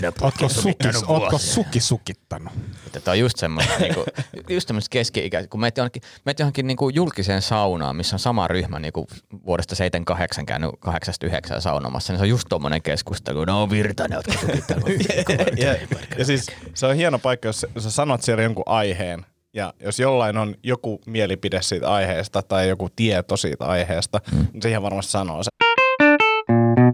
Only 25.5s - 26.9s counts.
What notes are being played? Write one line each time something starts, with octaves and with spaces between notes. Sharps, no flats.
A#4
C5
D4
A4
A#2
B2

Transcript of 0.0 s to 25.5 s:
Ootko, suki, ootko suki sukittanut? Että toi on just semmoista, niinku, just tämmöistä keski-ikäistä, kun meet johonkin, meet johonkin niinku julkiseen saunaan, missä on sama ryhmä niinku vuodesta 78 käynyt 89 saunomassa, niin se on just tommonen keskustelu. No Virtanen, ootko sukittanut? ja, ja siis se on hieno paikka, jos sä sanot siellä jonkun aiheen, ja jos jollain on joku mielipide siitä aiheesta tai joku tieto siitä aiheesta, mm. niin siihen varmasti sanoo se.